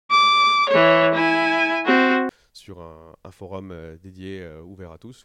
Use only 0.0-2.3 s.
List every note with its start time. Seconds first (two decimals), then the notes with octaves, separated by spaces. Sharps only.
0.11 D6
0.69 E3 C#5
1.14 E4 G#5
1.85 C4 F#4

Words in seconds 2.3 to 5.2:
sur un, forum euh, dédié euh, ouvert à tous.